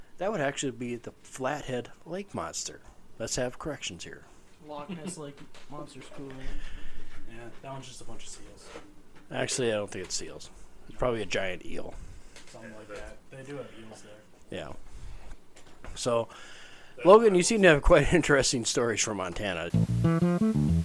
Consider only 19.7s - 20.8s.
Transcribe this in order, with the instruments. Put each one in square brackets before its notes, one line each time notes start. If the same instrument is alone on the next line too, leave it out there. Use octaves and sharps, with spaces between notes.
[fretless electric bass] A1
A#1
E3
F3
A3
D2
E2